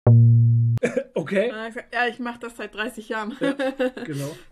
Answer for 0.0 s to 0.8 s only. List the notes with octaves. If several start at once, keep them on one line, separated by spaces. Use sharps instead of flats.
A#2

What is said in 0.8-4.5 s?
okay, Ja, ich mache das seit 30 Jahren. genau.